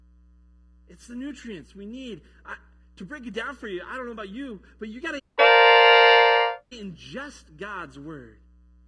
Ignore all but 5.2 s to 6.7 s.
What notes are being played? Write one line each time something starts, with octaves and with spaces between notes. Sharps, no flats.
A#4 C5 D5 F5 A5 A#5